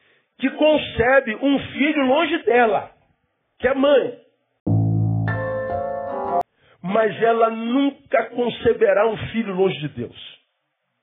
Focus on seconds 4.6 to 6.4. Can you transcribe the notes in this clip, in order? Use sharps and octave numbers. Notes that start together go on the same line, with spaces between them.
A1
A3 C5 A6
C#5 F5
G3 B3 C#4
G#2 F3 D4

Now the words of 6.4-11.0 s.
mas ela nunca conceberá um filho longe de Deus.